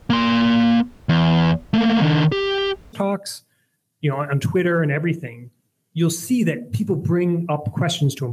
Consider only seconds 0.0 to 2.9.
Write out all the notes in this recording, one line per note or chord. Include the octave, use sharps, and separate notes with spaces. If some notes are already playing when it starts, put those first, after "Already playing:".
A#3 C6
E2
A3 A#3
D#3 D4
G4